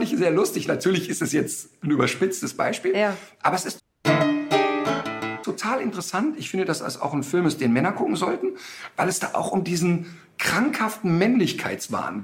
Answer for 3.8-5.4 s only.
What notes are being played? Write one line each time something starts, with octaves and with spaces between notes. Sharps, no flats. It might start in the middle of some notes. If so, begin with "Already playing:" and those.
A2 D3 E3 A#3 D#5
D#5
D4 D#4 G4 G#4 D#5
E2 A3 C#4
A2
A2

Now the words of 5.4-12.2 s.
total interessant. Ich finde, dass es auch ein Film ist, den Männer gucken sollten, weil es da auch um diesen krankhaften Männlichkeitswahn